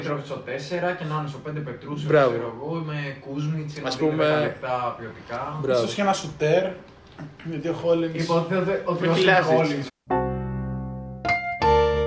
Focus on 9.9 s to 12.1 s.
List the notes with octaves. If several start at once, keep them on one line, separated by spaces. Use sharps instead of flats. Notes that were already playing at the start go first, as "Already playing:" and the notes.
C2 C4 F#4 A5
F5 C7
D2 A#4 D5 A5